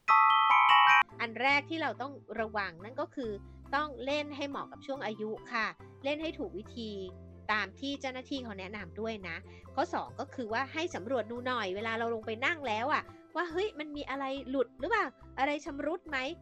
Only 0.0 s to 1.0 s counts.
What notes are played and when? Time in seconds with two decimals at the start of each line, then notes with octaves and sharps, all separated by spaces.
0.08 A5 C#6 D#6 E6 B6 D#7
0.30 G7
0.50 G#5 B5 C6 C#7 D7
0.69 G#5 B5 C#6 A#6 E7 F#7
0.87 G6 A#6 D7 D#7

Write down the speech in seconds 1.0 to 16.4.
อันแรกที่เราต้องระวังนั่นก็คือต้องเล่นให้เหมาะกับช่วงอายุค่ะเล่นให้ถูกวิธีตามที่เจ้าหน้าที่เขาแนะนำด้วยนะ ข้อ 2 ก็คือว่าให้สำรวจดูหน่อยเวลาเราลงไปนั่งแล้วอะ ว่าเฮ้ยมันมีอะไรหลุดหรือเปล่าอะไรชำรุดไหม